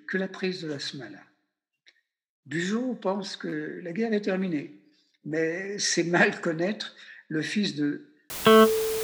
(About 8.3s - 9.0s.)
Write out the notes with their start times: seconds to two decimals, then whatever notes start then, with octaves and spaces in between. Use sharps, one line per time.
8.46 A3 A4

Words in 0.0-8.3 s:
que la prise de la Smala. Bugeaud pense que la guerre est terminée, mais c'est mal connaître le fils de